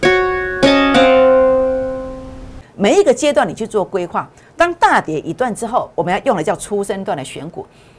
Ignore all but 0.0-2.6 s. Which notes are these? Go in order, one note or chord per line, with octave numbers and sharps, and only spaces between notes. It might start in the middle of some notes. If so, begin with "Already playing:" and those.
F#4 C#5
C#4 C#5 D#5 A5
C4 F5 F#5